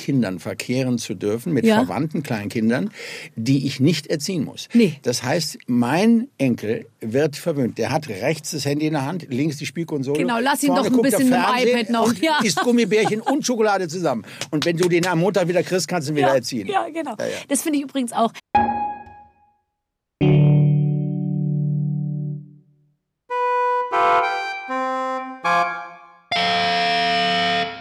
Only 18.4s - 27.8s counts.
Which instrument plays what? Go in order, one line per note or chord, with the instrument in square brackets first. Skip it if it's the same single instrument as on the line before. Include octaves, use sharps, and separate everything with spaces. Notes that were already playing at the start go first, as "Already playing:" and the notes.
[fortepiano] G#5
[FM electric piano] D3 F#3
[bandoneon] B4
F4 G4 A4 B4
G5
C4
F3 F4 G#5 C#6 D6
[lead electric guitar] A4 F5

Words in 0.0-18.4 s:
Kindern verkehren zu dürfen, mit Ja. verwandten kleinen Kindern, die ich nicht erziehen muss. Nee. Das heißt, mein Enkel wird verwöhnt. Der hat rechts das Handy in der Hand, links die Spielkonsole. Genau, lass ihn vorne doch ein bisschen mit dem iPad noch, ja. isst Gummibärchen und Schokolade zusammen. Und wenn du den am Montag wieder kriegst, kannst du ihn wieder ja, erziehen. Ja, genau. Ja, ja. Das finde ich übrigens auch.